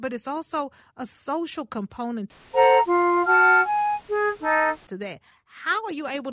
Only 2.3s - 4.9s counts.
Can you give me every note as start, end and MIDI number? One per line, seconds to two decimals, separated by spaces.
2.54 2.78 69
2.54 2.78 72
2.54 2.78 78
2.54 2.78 82
2.86 3.21 65
3.26 3.60 66
3.26 3.60 78
3.26 3.60 81
3.26 3.60 89
3.64 3.93 80
4.08 4.28 68
4.40 4.69 63
4.40 4.69 69